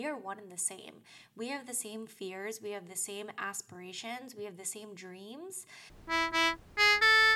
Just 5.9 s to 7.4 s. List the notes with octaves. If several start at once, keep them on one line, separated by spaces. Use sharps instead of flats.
E4
E4
G#4
A4